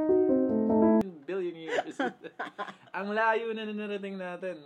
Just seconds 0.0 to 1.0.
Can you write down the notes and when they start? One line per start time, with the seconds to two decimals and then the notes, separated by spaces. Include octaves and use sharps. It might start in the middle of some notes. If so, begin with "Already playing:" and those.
Already playing: D#4
0.09 F#4
0.29 C4
0.49 A3
0.69 A3 D#4
0.82 E4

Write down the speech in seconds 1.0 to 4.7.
billion years. Ang layo na narating natin.